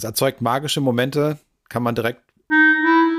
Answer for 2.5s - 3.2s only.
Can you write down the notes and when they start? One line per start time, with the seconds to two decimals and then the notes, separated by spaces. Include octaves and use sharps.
2.51 D#4
2.81 E4